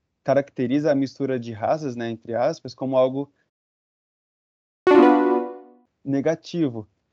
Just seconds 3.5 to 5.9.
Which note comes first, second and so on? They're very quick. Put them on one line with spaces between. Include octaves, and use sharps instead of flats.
F#4 D4 F4 B3 B4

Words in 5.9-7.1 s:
negativo,